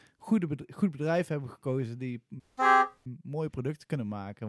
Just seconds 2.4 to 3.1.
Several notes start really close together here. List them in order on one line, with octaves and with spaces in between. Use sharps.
C4 G#4 G4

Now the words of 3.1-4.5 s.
mooie producten kunnen maken.